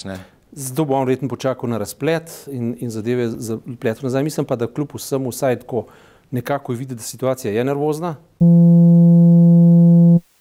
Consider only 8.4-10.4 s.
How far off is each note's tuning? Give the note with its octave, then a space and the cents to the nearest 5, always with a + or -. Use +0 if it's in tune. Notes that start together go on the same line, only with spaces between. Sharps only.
F3 -45